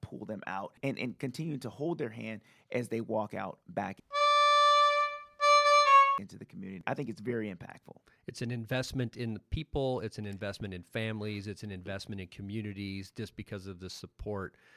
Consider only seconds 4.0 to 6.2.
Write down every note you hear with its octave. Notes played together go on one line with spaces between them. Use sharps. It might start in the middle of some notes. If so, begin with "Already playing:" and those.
D5
D5
D5
C#5